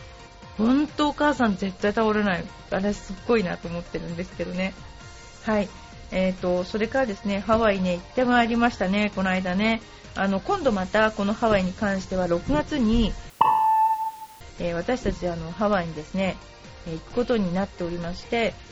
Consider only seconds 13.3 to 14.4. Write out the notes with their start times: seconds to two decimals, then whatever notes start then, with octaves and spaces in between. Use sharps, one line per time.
13.41 A5